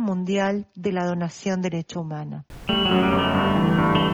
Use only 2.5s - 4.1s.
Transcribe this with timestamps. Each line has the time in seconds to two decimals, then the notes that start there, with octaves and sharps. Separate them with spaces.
2.69 G3 A3
2.85 F#3
2.91 F#2
3.02 G3
3.12 G1
3.19 A3
3.35 G2
3.57 E3
3.78 G2
3.95 A3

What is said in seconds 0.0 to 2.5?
Mundial de la Donación de Leche Humana.